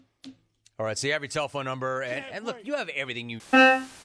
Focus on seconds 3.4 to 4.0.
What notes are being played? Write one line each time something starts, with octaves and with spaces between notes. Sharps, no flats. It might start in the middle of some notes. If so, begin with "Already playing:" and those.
C4